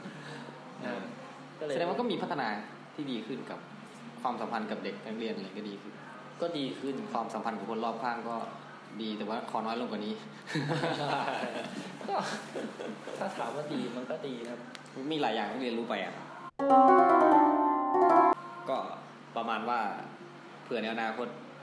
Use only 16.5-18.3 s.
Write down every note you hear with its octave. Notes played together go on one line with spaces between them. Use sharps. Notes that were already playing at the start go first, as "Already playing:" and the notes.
C#4
C4
F#4
F4
E4
D#4
D4
F#4
F4
E4
F4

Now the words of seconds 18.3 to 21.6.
ก็ประมาณว่าเผื่อในอนาคต